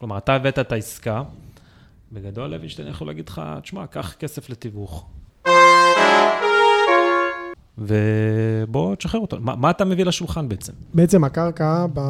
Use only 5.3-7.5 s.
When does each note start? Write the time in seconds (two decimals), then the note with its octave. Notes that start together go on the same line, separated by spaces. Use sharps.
5.46 F3 C5
5.96 F#3 G#3 D4 E4
6.41 G#4 A#4
6.87 F4 C#5